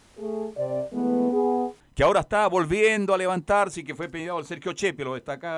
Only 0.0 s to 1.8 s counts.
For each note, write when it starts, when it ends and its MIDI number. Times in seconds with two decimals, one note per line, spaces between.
0.18 0.46 57
0.18 0.46 68
0.56 0.80 48
0.56 0.80 74
0.92 1.31 52
0.92 1.31 56
0.92 1.31 57
0.92 1.31 59
1.31 1.65 59
1.31 1.65 68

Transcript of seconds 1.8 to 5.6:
que ahora está volviendo a levantarse y que fue pedido al Sergio Chepe, lo destacaba